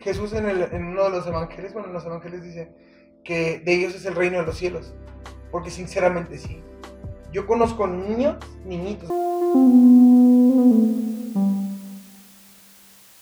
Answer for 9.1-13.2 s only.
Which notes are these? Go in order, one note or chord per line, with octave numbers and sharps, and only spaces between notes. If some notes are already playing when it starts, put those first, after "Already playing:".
Already playing: F4
F4
C4
B3
C4
B3
A3
G3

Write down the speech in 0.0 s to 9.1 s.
Jesús en, el- en uno de los evangelios, bueno, en los evangelios dice que de ellos es el reino de los cielos. Porque sinceramente sí. Yo conozco niños, niñitos